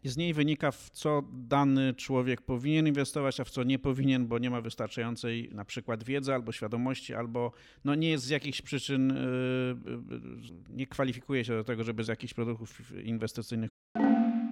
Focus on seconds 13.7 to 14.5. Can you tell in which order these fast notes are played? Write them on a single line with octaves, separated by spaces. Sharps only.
A3 C#4 A#3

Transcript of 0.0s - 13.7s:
I z niej wynika, w co dany człowiek powinien inwestować, a w co nie powinien, bo nie ma wystarczającej na przykład wiedzy albo świadomości, albo no nie jest z jakichś przyczyn, e, e, nie kwalifikuje się do tego, żeby z jakichś produktów inwestycyjnych